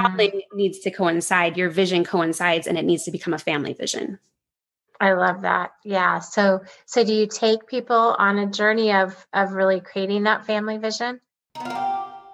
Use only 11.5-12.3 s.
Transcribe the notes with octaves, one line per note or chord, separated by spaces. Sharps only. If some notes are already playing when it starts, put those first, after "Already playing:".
D#4
B3
F4
A#3
G4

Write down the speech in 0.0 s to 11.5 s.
calling needs to coincide, your vision coincides, and it needs to become a family vision. I love that. Yeah. So so do you take people on a journey of of really creating that family vision?